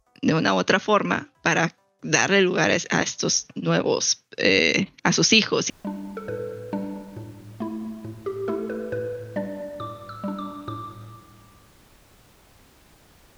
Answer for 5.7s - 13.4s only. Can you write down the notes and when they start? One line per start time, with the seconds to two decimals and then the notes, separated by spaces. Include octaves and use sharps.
5.85 G3 D4
6.17 A4
6.28 A2 B4
6.73 G3 D4
7.16 A2
7.60 A3 E4
8.04 A2
8.26 G4
8.48 A3 E4 A4
8.70 B4
8.92 A2 B4
9.36 G3 D4 D5
9.80 A2 D6
10.09 E6
10.24 G3 D4
10.38 D6
10.68 A2 D6